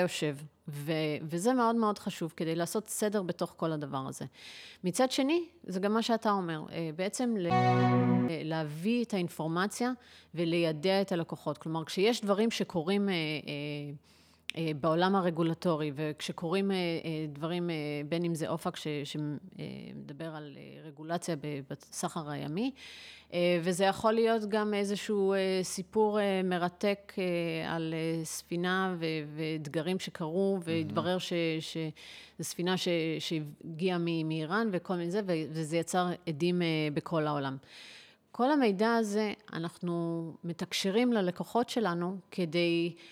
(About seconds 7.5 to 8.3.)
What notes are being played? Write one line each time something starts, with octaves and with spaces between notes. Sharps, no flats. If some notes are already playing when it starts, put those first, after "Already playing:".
Already playing: B2 F#3 B3 F#4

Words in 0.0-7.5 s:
יושב. ו, וזה מאוד מאוד חשוב, כדי לעשות סדר בתוך כל הדבר הזה. מצד שני, זה גם מה שאתה אומר, אה, בעצם